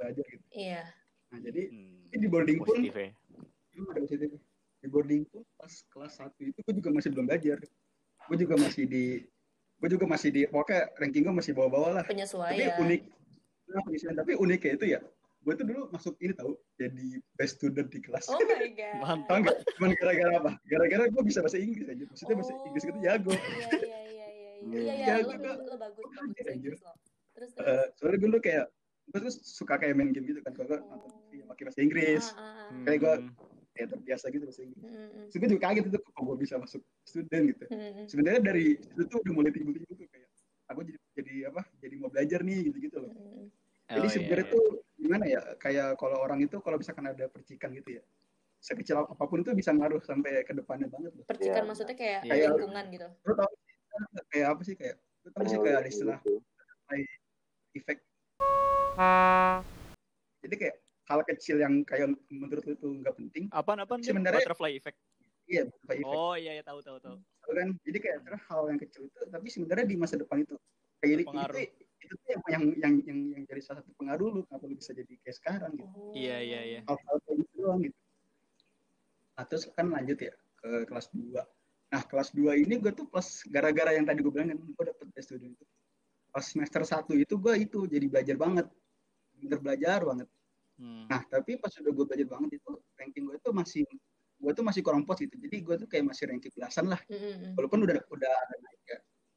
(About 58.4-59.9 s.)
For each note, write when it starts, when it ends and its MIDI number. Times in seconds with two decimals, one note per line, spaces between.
58.41 58.89 73
58.99 59.56 54